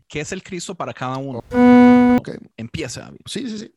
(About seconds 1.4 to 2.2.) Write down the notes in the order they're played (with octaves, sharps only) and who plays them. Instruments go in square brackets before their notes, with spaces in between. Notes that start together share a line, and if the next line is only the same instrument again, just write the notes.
[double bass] B3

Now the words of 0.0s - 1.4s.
¿Qué es el Cristo para cada uno?